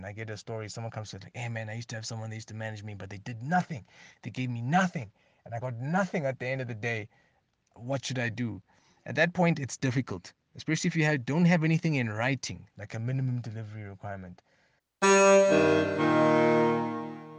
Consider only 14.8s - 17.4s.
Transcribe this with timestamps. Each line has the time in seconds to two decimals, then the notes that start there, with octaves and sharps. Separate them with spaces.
15.03 G3
15.49 G2 C3 D#3
15.98 A#2 D#3